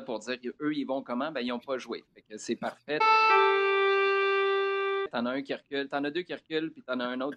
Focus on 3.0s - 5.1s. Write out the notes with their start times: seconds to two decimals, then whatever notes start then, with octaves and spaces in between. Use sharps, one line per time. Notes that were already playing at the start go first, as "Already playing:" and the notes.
Already playing: A4
3.29 G4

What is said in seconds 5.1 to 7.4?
T'en as un qui recule, t'en as deux qui reculent, puis t'en as un autre